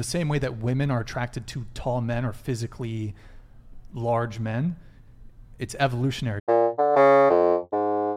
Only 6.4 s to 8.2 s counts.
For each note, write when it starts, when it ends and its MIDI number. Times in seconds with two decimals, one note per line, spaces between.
6.48 6.67 46
6.78 6.92 50
6.96 7.29 49
7.30 7.56 41
7.72 8.12 44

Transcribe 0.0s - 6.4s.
same way that women are attracted to tall men or physically large men, it's evolutionary